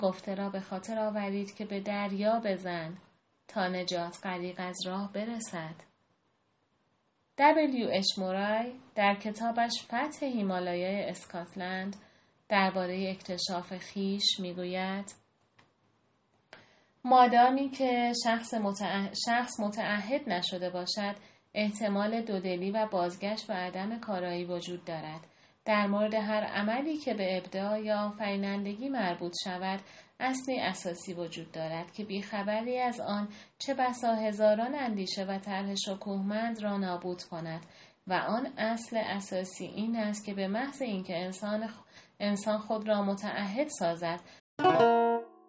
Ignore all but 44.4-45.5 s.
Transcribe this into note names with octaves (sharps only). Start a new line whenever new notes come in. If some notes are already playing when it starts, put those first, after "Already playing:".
D4
F#4
E3
C4
A#3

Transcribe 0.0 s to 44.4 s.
گفته را به خاطر آورید که به دریا بزن تا نجات غریق از راه برسد. دبلیو اش مورای در کتابش فتح هیمالایای اسکاتلند درباره اکتشاف خیش می‌گوید مادامی که شخص, متعهد, شخص متعهد نشده باشد احتمال دودلی و بازگشت و عدم کارایی وجود دارد. در مورد هر عملی که به ابداع یا آفرینندگی مربوط شود اصلی اساسی وجود دارد که بیخبری از آن چه بسا هزاران اندیشه و طرح شکوهمند را نابود کند و آن اصل اساسی این است که به محض اینکه انسان, انسان خود را متعهد سازد